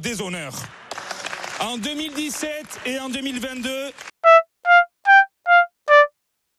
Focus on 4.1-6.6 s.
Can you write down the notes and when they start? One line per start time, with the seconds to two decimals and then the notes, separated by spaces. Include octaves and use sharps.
4.25 E5
4.67 F5
5.07 G5
5.48 F5
5.89 D5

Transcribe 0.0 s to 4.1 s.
déshonneur. En 2017 et en 2022,